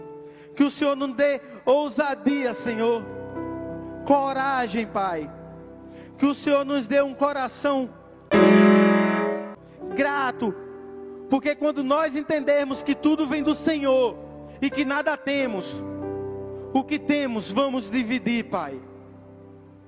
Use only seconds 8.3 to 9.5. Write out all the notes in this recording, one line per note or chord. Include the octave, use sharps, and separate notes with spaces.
F#3 G#3 E4 D5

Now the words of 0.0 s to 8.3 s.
Que o Senhor não dê ousadia, Senhor, coragem, Pai. Que o Senhor nos dê um coração